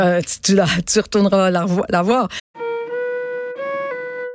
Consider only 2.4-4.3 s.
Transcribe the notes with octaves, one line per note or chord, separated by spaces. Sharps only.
A#4
B4
C#5
B4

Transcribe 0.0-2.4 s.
Euh, tu, tu, la, tu retourneras la, vo- la voir.